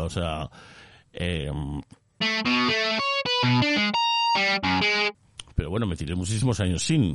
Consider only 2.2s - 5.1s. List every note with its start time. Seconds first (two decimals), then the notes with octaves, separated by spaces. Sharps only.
2.22 A3
2.46 B2
2.69 A3
2.99 C#5
3.26 B4
3.43 B2
3.62 D4
3.76 G#3
3.94 A#5
4.35 G3
4.64 F#2
4.82 G#3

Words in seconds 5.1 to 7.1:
pero bueno, me tiré muchísimos años sin.